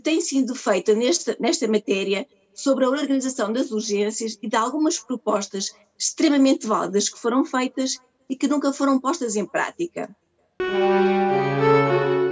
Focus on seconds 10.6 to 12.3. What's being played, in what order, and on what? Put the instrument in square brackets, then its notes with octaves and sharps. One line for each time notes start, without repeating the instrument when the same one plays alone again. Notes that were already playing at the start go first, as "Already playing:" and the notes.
Already playing: [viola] F#4
[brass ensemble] G3
[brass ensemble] C#3 [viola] G4
[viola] A4
[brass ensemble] C#3 [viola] F#4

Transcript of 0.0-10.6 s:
tem sido feita nesta, nesta matéria sobre a organização das urgências e de algumas propostas extremamente válidas que foram feitas e que nunca foram postas em prática.